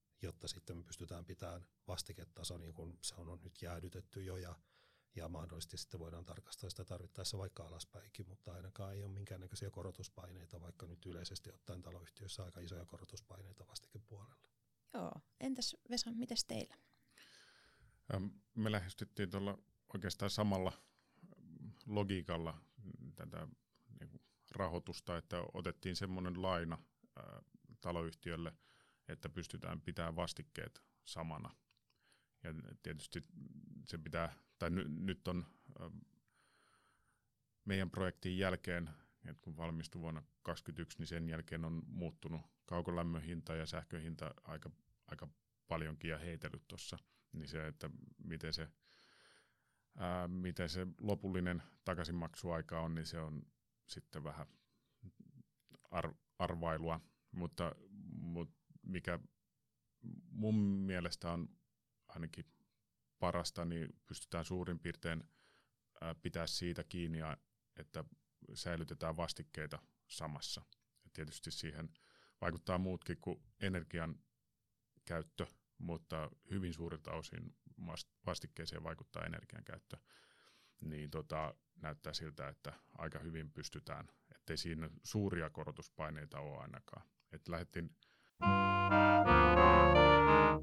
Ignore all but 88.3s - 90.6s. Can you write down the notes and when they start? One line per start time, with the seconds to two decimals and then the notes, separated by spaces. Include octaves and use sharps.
88.42 G2 F4
88.90 G3 D#4 F5
89.25 D2 F3 A#3 B3
89.56 G#3 B3 C4 C#5
89.95 D4 A#4 D5
90.27 D#3 G#3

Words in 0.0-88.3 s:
jotta sitten me pystytään pitämään vastiketaso, niin kuin se on nyt jäädytetty jo, ja ja mahdollisesti sitten voidaan tarkastaa sitä tarvittaessa vaikka alaspäinkin, mutta ainakaan ei ole minkäännäköisiä korotuspaineita, vaikka nyt yleisesti ottaen taloyhtiössä aika isoja korotuspaineita puolella. Joo, entäs Vesa, mites teillä? Me lähestyttiin tuolla oikeastaan samalla logiikalla tätä niin rahoitusta, että otettiin semmoinen laina taloyhtiölle, että pystytään pitämään vastikkeet samana. Ja tietysti se pitää tai ny, nyt on äh, meidän projektin jälkeen, että kun valmistui vuonna 2021, niin sen jälkeen on muuttunut kaukolämmön hinta ja sähkön hinta aika, aika paljonkin ja heitellyt tuossa. Niin se, että miten se, ää, miten se lopullinen takaisinmaksuaika on, niin se on sitten vähän ar, arvailua. Mutta, mutta mikä mun mielestä on ainakin parasta, niin pystytään suurin piirtein pitää siitä kiinni, että säilytetään vastikkeita samassa. Ja tietysti siihen vaikuttaa muutkin kuin energian käyttö, mutta hyvin suurilta osin vastikkeeseen vaikuttaa energian käyttö. Niin tota, näyttää siltä, että aika hyvin pystytään, ettei siinä suuria korotuspaineita ole ainakaan. Et lähdettiin